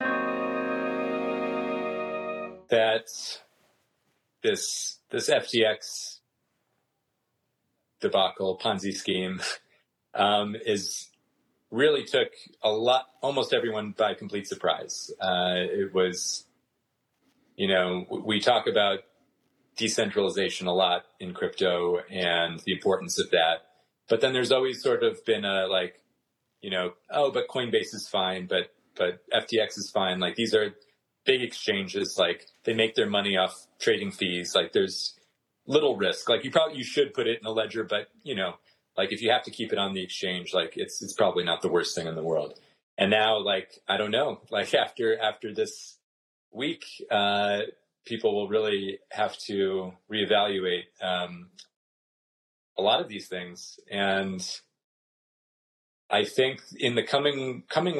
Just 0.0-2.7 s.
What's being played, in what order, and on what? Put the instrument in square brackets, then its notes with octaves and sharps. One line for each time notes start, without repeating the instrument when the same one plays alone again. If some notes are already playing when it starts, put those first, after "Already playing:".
[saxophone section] D#2 F#3 A#3 [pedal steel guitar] C4 C#5 [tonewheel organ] D#5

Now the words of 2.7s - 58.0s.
that this this FTX debacle Ponzi scheme um, is really took a lot, almost everyone by complete surprise. Uh, it was, you know, we talk about decentralization a lot in crypto and the importance of that. But then there's always sort of been a like, you know, oh, but Coinbase is fine, but but FTX is fine. Like these are big exchanges. Like they make their money off trading fees. Like there's little risk. Like you probably you should put it in a ledger, but you know like if you have to keep it on the exchange, like it's it's probably not the worst thing in the world. And now, like I don't know, like after after this week, uh, people will really have to reevaluate um, a lot of these things. And I think in the coming coming